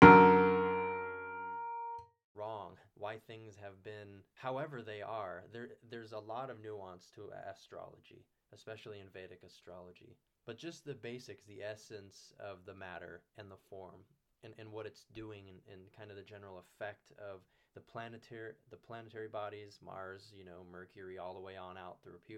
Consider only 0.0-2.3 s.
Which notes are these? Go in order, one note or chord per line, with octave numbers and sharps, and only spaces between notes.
F#2 D3 A#4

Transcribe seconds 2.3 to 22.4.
wrong, why things have been however they are. There, there's a lot of nuance to astrology, especially in Vedic astrology. But just the basics, the essence of the matter and the form, and, and what it's doing, and, and kind of the general effect of the planetary the planetary bodies, Mars, you know, Mercury, all the way on out through